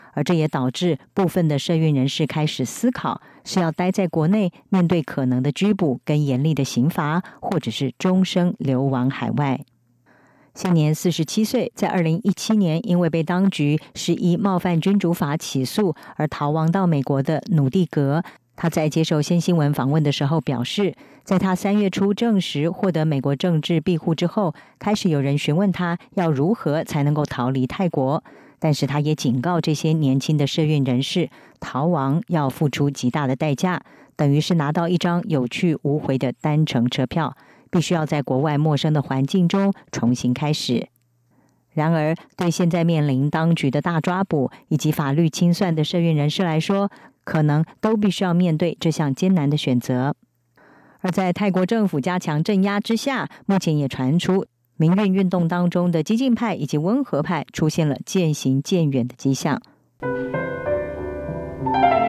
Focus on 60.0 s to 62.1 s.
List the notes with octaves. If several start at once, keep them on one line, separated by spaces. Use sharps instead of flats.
C3 B4
E3 C5
D2 D5
D2
E3
C3
A5
G5
F5
A3 E5